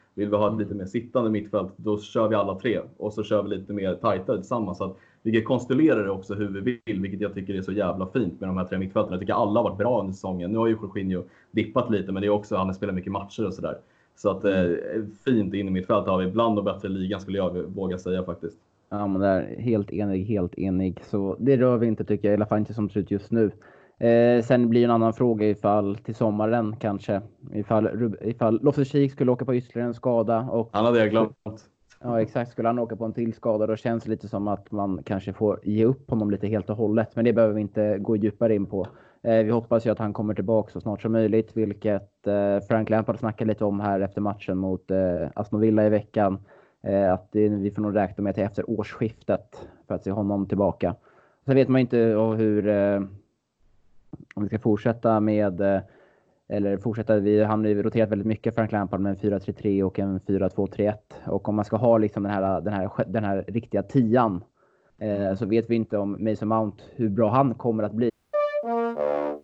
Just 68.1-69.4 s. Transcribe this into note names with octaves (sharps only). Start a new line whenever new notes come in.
D5
A#3
D2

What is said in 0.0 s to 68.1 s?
Vill vi ha ett lite mer sittande mittfält, då kör vi alla tre. Och så kör vi lite mer tajtare tillsammans. Så att vi kan konstellera det också hur vi vill, vilket jag tycker är så jävla fint med de här tre mittfälten. Jag tycker alla har varit bra under säsongen. Nu har ju Jorginho dippat lite, men det är också, han har spelat mycket matcher och sådär. Så att eh, fint in i mitt fält har vi bland de bättre ligan skulle jag våga säga faktiskt. Ja, men det är helt enig, helt enig. Så det rör vi inte tycker jag, i alla fall inte som det ser ut just nu. Eh, sen blir en annan fråga ifall till sommaren kanske. Ifall, ifall Loftus-Cheek skulle åka på ytterligare en skada. Och, han hade jag glömt. Ja, exakt. Skulle han åka på en till skada då känns det lite som att man kanske får ge upp honom lite helt och hållet. Men det behöver vi inte gå djupare in på. Eh, vi hoppas ju att han kommer tillbaka så snart som möjligt, vilket eh, Frank Lampard snackade lite om här efter matchen mot eh, Aston Villa i veckan. Eh, att vi får nog räkna med till efter årsskiftet för att se honom tillbaka. Sen vet man inte hur, eh, om vi ska fortsätta med, eh, eller fortsätta, vi har ju roterat väldigt mycket Frank Lampard med en 4-3-3 och en 4-2-3-1. Och om man ska ha liksom den här, den här, den här riktiga tian Eh, så vet vi inte om Mason Mount hur bra han kommer att bli.